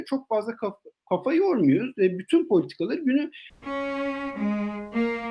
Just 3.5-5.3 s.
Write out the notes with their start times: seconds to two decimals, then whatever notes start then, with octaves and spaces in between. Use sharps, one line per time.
3.65 C#4
4.39 G#3
4.93 A#3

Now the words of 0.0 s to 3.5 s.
çok fazla kafa, kafa yormuyor ve bütün politikaları günü